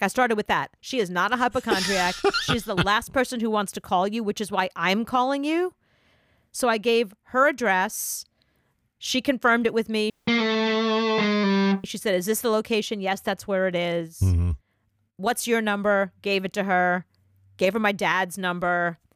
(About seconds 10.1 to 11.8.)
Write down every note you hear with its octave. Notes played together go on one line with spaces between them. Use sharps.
A#3
A3
G#3
G3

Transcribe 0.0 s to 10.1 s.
I started with that. She is not a hypochondriac. She's the last person who wants to call you which is why i'm calling you. So i gave her address. She confirmed it with me.